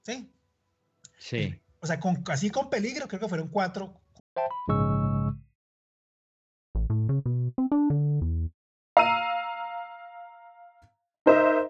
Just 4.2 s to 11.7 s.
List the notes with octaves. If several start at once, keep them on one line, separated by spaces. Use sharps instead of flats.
C5 E5 G5 A5
B5
A#1 G#2 C#3 G#3 C#6 E6
A1
A2
C#3
B2
C4
D4
D3
E2
F5 A#5 E6 D#7
D#4 A#4 C5 D#5 E5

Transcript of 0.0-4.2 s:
¿sí? Sí. O sea, con, así con peligro, creo que fueron cuatro,